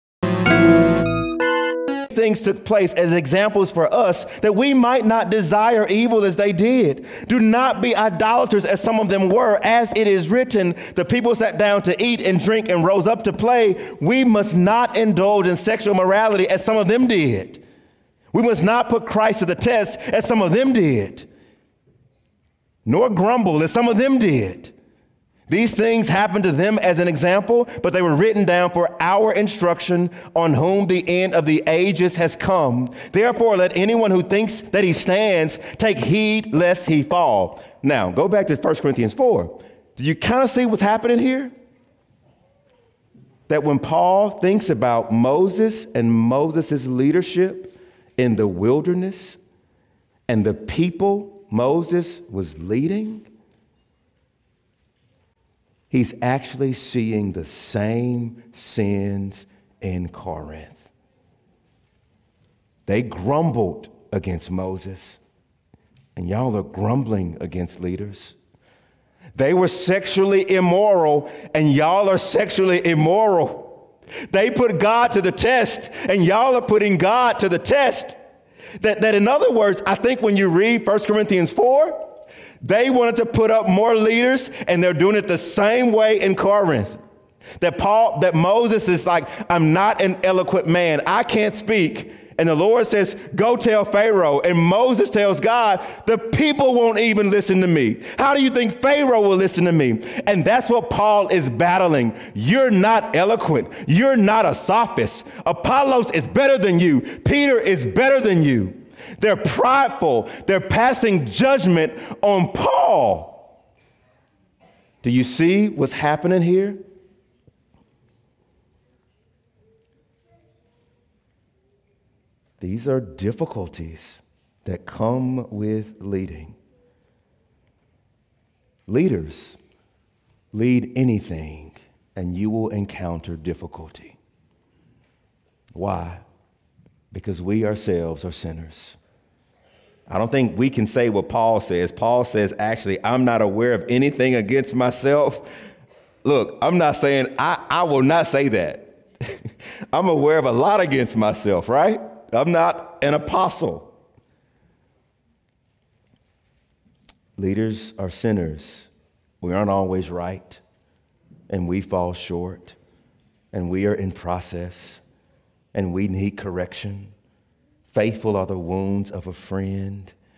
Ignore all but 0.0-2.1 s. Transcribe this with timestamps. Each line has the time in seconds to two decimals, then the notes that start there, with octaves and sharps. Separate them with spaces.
0.23 A2 F3 F#3
0.46 A1 B3 E4 F6 C#7
1.06 D#6
1.40 B4 A5 C6 F#6
1.88 C#4